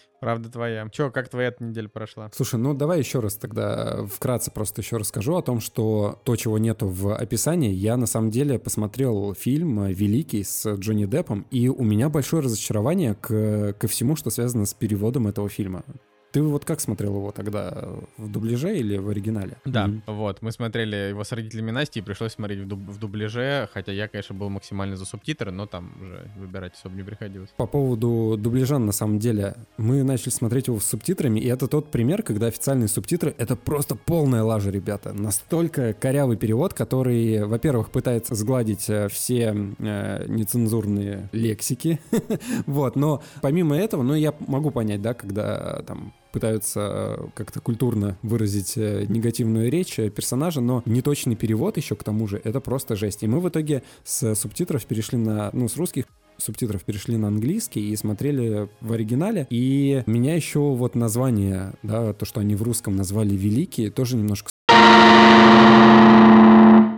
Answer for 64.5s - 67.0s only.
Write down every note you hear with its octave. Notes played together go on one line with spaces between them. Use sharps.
A3 F4 A#4